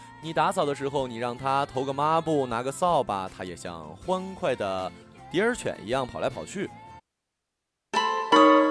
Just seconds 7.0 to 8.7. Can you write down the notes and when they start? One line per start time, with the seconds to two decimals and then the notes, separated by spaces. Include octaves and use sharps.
7.94 A4 C5 B5
8.32 D#4 A#4 C#5 B5 D#6